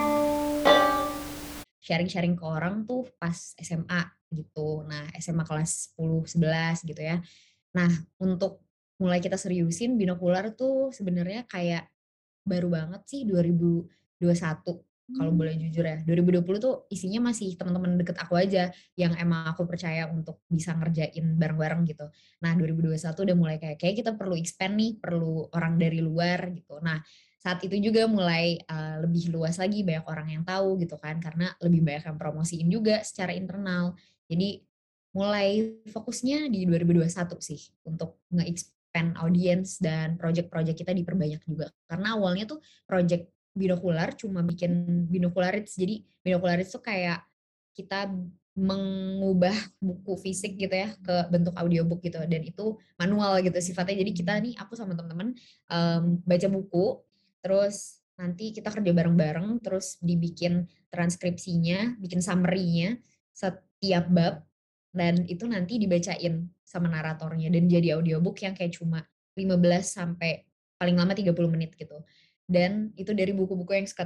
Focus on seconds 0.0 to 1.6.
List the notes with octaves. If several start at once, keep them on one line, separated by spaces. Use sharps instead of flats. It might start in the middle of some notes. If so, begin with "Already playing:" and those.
Already playing: D4
C#4 G4 D5